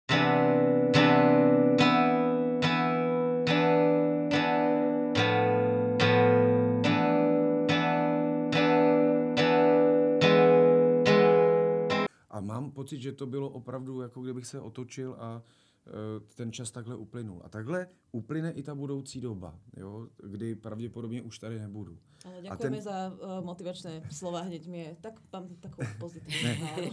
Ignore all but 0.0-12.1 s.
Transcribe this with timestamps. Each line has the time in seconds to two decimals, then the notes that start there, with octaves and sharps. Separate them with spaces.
0.09 C3 E3 B3 D4
0.94 C3 E3 B3 D4
1.78 E3 B3 E4
2.62 E3 B3 E4
3.47 E3 B3 D4
4.31 E3 B3 D4
5.15 A2 F3 B3
6.00 A2 F3 B3
6.84 E3 B3 D4
7.69 E3 B3 D4
8.52 E3 B3 D4
9.37 E3 B3 D4
10.21 E3 G#3 B3
11.06 E3 G#3 B3
11.90 G#3 C4 E4